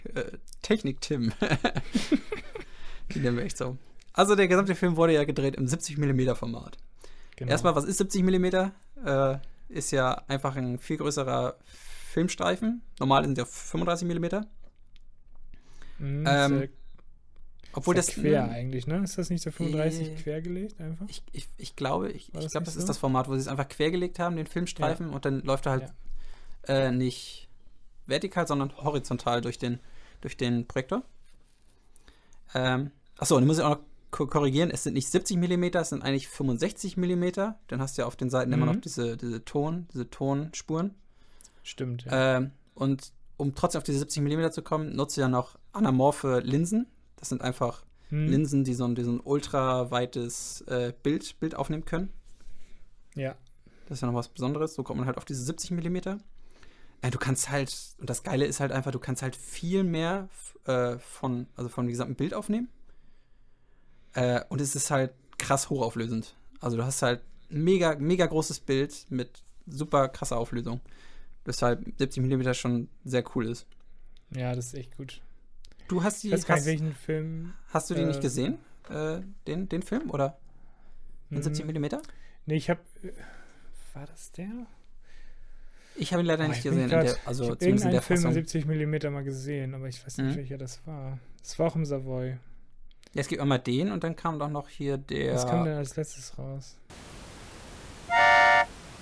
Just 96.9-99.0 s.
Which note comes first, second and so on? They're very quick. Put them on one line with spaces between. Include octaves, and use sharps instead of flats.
F5 A#5 F#5 D5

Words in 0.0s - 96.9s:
äh, Technik-Tim. die nennen wir echt so. Also, der gesamte Film wurde ja gedreht im 70mm Format. Genau. Erstmal, was ist 70 mm? Äh, ist ja einfach ein viel größerer Filmstreifen. Normal sind ja 35 mm. Mhm, ähm, Obwohl sehr das quer eigentlich, ne? Ist das nicht der 35 Äh, quergelegt einfach? Ich, ich, ich glaube, ich, ich das glaube, das so? ist das Format, wo sie es einfach quergelegt haben, den Filmstreifen, und dann läuft er halt äh, nicht vertikal, sondern horizontal durch den, durch den Projektor. Ähm, achso, und dann muss ich auch noch ko- korrigieren, es sind nicht 70 mm, es sind eigentlich 65 mm. Dann hast du ja auf den Seiten immer Mhm. noch diese, diese Ton, diese Tonspuren. Stimmt, ja. Ähm, und um trotzdem auf diese 70 mm zu kommen, nutzt du ja noch anamorphe Linsen. Das sind einfach Hm, Linsen, die so ein, die so ein ultra weites äh, Bild, Bild aufnehmen können. Ja, Das ist ja noch was Besonderes. So kommt man halt auf diese 70 mm. Äh, du kannst halt, und das Geile ist halt einfach, du kannst halt viel mehr äh, von, also von dem gesamten Bild aufnehmen. Äh, und es ist halt krass hochauflösend. Also du hast halt ein mega, mega großes Bild mit super krasser Auflösung. Weshalb 70 mm schon sehr cool ist. ja, das ist echt gut. Du hast die, Ich weiß gar nicht, welchen Film. hast du die nicht äh, gesehen? Äh, den, den Film? Oder in hm, 70 mm? Nee, ich habe. War das der? Ich habe ihn leider Oh, nicht ich gesehen. Grad- der, ich also habe in irgendeinen der Film in Fassung. 70 mm mal gesehen, aber ich weiß nicht, Mhm. welcher das war. Das war auch im Savoy. Ja, es gibt einmal den und dann kam doch noch hier der. Was kam denn als letztes raus?